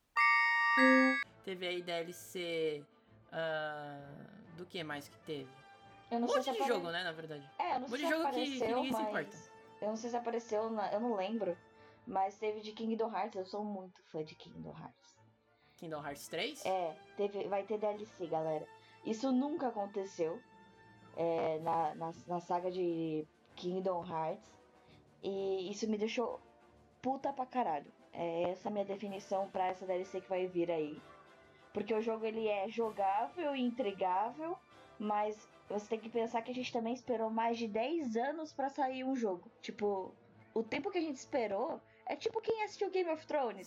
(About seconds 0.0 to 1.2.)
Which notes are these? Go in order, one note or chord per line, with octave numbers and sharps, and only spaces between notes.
A#5 D6 C7 C#7
C4 G#6 B6 C7